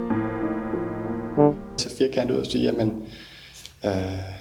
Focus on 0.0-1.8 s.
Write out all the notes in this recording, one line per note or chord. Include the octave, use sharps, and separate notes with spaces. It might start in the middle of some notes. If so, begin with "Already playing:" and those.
Already playing: F3 A#3
A2
D#4
F3
A#3
D3 G3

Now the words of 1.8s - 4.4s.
så firkantet ud og sige, jamen, øh,